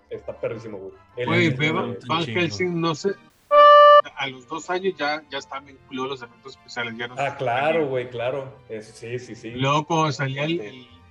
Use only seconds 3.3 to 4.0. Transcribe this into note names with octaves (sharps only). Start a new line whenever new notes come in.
D5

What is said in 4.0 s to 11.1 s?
a los dos años ya, ya estaban bien culos los efectos especiales. Ya no Ah, claro, güey, claro. Es- sí, sí, sí. Cuando salía el, el,